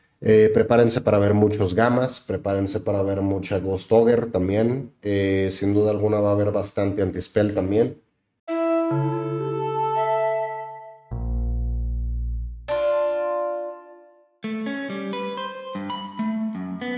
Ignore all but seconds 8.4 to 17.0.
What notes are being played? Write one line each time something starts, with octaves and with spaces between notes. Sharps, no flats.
E4 E5
C#3 A4
G4
E5
A#1
D4 F4
A3
C#4
G3
B4
C5
G2
B5
A3
F#2
B3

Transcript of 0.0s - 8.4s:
Eh, prepárense para ver muchos gamas, prepárense para ver mucha Ghost Ogre también. Eh, sin duda alguna va a haber bastante anti-spell también.